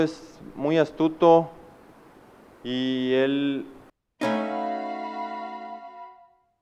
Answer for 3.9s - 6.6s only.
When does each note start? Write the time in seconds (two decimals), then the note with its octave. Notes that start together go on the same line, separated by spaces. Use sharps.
4.21 A3 C#4 D#4 F#4 F5 B5